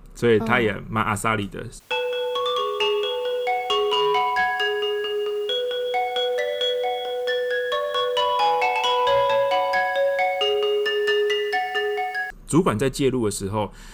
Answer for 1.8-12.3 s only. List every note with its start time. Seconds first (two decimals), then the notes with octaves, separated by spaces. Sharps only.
1.91 B4 A5
2.13 B4
2.35 B4 C#6
2.46 D6
2.56 G#4 C#6
2.80 G#4 A5
3.03 B4
3.25 B4
3.47 F#5
3.70 G#4 C#6
3.92 G#4 B5
4.14 F#5 B5
4.36 F#5 G#6
4.60 G#4 G#6
4.82 G#4
5.04 G#4
5.26 G#4
5.49 B4
5.71 B4
5.94 F#5
6.16 B4
6.38 D5 B6
6.61 B4
6.84 F#5
7.05 B4
7.27 B4 A6
7.51 B4 G#6
7.72 D5 C#6
7.94 B4 C#6
8.17 D5 B5
8.39 B4 G#5
8.62 F#5 A5
8.76 A5
8.84 B4 B5
9.07 C#5 B5
9.30 C#5 A5
9.51 F#5 B5
9.73 F#5 G#6
9.96 C#5
10.19 F#5
10.41 G#4
10.63 G#4
10.86 G#4 A6
11.07 G#4 A6
11.30 G#4 B6
11.53 F#5 A6
11.75 G#4 A6
11.97 F#5
12.15 G#6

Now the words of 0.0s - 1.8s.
所以他也蛮阿萨里的。